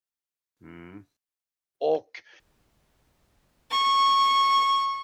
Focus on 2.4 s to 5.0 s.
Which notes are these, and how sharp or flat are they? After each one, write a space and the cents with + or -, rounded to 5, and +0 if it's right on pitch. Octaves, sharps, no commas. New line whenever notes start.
C#6 -15